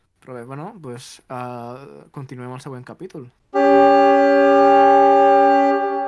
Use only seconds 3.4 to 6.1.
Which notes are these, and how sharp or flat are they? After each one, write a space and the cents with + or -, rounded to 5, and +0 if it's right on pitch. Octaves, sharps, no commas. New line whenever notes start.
C#4 +20 G4 +25